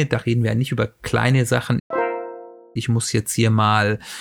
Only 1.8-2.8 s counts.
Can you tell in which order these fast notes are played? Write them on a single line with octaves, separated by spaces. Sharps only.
E5 C5 F4 A#4